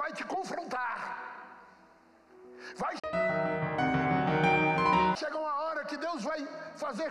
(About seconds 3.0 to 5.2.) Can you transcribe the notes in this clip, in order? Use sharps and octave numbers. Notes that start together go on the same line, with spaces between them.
D#5
F#3 E5
D#3
D#3
D2
C3 F#5
D2
F#3
D#3
F#3 G5
D#3
F#3 C6
B5
F#3 A#5